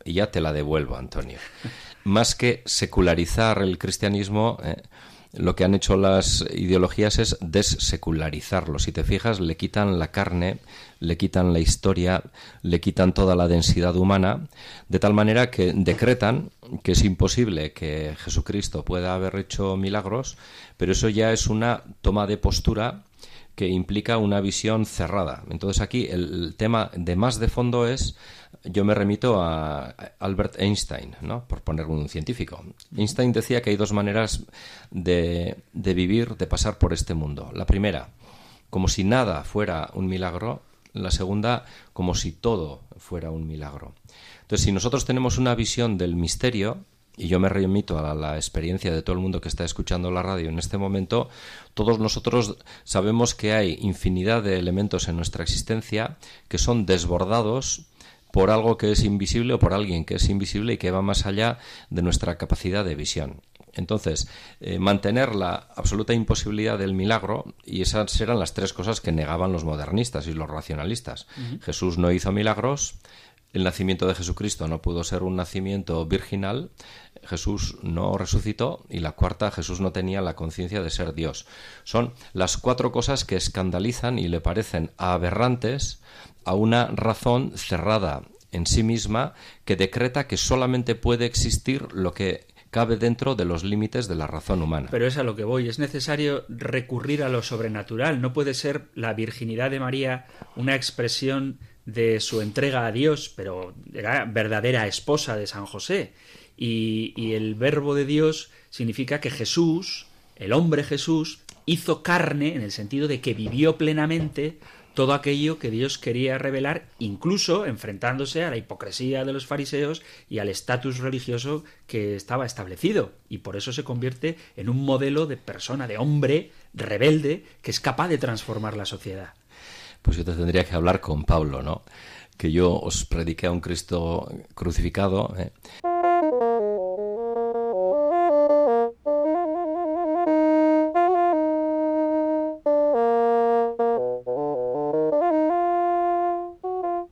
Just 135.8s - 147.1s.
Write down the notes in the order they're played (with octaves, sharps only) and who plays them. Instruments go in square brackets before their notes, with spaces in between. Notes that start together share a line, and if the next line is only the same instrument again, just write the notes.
[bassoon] F4
F4
D#4
B3
A#3
G#3
F#3
G#3
A#3
A#3
A#3
F#3
D4
F4
D4
D4
A#3
D4
D#4
F4
D#4
F4
D#4
F4
D#4
F4
D#4
F4
D#4
F4
F#4
F4
D#4
D4
A#3
A#3
B2
B2
D3
B2
D3
D#3
D4
F4
D#4
F4
F#4
F4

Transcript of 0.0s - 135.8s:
Y ya te la devuelvo, Antonio. Más que secularizar el cristianismo, eh, lo que han hecho las ideologías es dessecularizarlo. Si te fijas, le quitan la carne, le quitan la historia, le quitan toda la densidad humana, de tal manera que decretan que es imposible que Jesucristo pueda haber hecho milagros, pero eso ya es una toma de postura que implica una visión cerrada. Entonces aquí el tema de más de fondo es, yo me remito a Albert Einstein, ¿no? por poner un científico. Einstein decía que hay dos maneras de, de vivir, de pasar por este mundo. La primera, como si nada fuera un milagro. La segunda, como si todo fuera un milagro. Entonces, si nosotros tenemos una visión del misterio, y yo me remito a la, experiencia de todo el mundo que está escuchando la radio en este momento, todos nosotros sabemos que hay infinidad de elementos en nuestra existencia que son desbordados por algo que es invisible o por alguien que es invisible y que va más allá de nuestra capacidad de visión. Entonces, eh, mantener la absoluta imposibilidad del milagro, y esas eran las tres cosas que negaban los modernistas y los racionalistas. Jesús no hizo milagros, el nacimiento de Jesucristo no pudo ser un nacimiento virginal, Jesús no resucitó y la cuarta, Jesús no tenía la conciencia de ser Dios. Son las cuatro cosas que escandalizan y le parecen aberrantes a una razón cerrada en sí misma que decreta que solamente puede existir lo que cabe dentro de los límites de la razón humana. Pero es a lo que voy, es necesario recurrir a lo sobrenatural, no puede ser la virginidad de María una expresión de su entrega a Dios, pero era verdadera esposa de San José. Y, y el verbo de Dios significa que Jesús, el hombre Jesús, hizo carne en el sentido de que vivió plenamente todo aquello que Dios quería revelar, incluso enfrentándose a la hipocresía de los fariseos y al estatus religioso que estaba establecido. Y por eso se convierte en un modelo de persona, de hombre rebelde, que es capaz de transformar la sociedad. Pues yo te tendría que hablar con Pablo, ¿no? Que yo os prediqué a un Cristo crucificado, ¿eh?